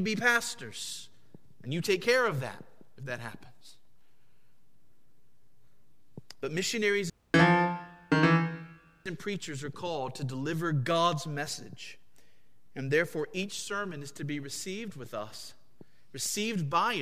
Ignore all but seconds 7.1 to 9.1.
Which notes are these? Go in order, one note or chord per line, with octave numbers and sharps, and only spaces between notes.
E3
F3
D#3
E3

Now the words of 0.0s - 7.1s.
be pastors. And you take care of that if that happens. But missionaries